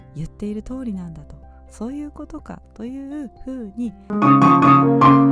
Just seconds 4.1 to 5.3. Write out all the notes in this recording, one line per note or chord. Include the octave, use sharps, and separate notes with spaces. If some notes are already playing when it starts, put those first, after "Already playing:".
Already playing: G#3
C#3 C#6 D#6
F3 C#6 D#6
C#3 C#6 D#6
A#3
C#3 C6 D6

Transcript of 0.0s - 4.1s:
言っている通りなんだと。そういうことかというふうに